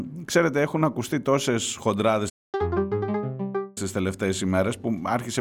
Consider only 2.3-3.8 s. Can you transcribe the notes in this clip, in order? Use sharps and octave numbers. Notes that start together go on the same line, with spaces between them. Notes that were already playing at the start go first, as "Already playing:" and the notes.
G4
F2 G#4
F4
G3 G4
G#2 G#4
G4
G#3
G#4
C3
G3
G4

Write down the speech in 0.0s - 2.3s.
ξέρετε έχουν ακουστεί τόσες χοντράδες